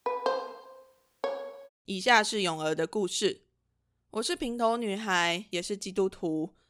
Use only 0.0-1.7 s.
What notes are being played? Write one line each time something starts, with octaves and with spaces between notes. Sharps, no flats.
B4
C5
C#5